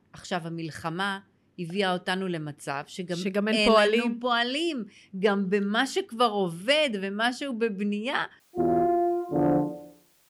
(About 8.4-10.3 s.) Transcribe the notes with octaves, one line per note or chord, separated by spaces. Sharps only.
E2 B2 F4
E2 D3 F3